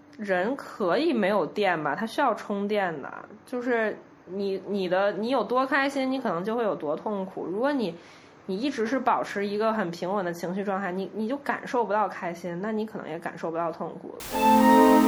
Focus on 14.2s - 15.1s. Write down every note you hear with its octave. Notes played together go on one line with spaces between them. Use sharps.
A3 C4 D#4 A5
A#5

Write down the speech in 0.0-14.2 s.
人可以没有电吧？它需要充电的。就是你你的你有多开心，你可能就会有多痛苦。如果你你一直是保持一个很平稳的情绪状态，你你就感受不到开心，那你可能也感受不到痛苦。